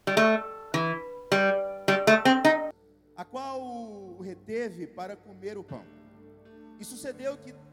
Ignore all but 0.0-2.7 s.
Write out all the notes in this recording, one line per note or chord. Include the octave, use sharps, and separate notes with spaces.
G3
A3
E3
G3
G3
A3
C4
D#4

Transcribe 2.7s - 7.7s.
a qual o reteve para comer o pão. E sucedeu que